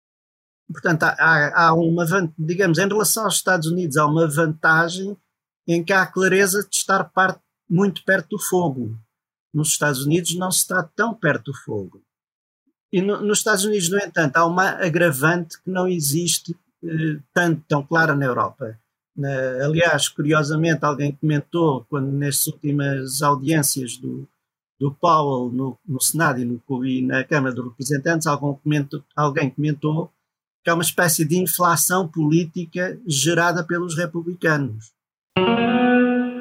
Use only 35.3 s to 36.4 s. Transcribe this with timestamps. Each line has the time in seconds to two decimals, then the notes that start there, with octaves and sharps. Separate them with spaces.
35.37 F#3
35.47 A#3
35.57 A#3
35.68 B3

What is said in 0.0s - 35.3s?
Portanto, há, há uma, digamos, em relação aos Estados Unidos, há uma vantagem em que há a clareza de estar parte, muito perto do fogo. Nos Estados Unidos não se está tão perto do fogo. E no, nos Estados Unidos, no entanto, há uma agravante que não existe eh, tanto tão clara na Europa. Aliás, curiosamente, alguém comentou, quando nestas últimas audiências do, do Powell no, no Senado e, no, e na Câmara dos Representantes, alguém comentou, que há uma espécie de inflação política gerada pelos republicanos.